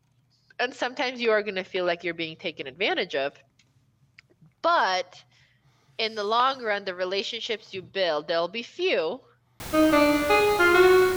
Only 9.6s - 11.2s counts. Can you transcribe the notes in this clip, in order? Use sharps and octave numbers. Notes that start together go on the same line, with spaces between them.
D#4
D4
G#4
F4
F#4